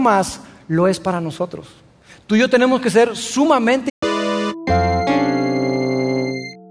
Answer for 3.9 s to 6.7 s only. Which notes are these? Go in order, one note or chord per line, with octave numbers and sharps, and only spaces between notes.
G#3 E4 B4 D5
F2 F#3 C4 A4 F5 C7
C3 C#4 D4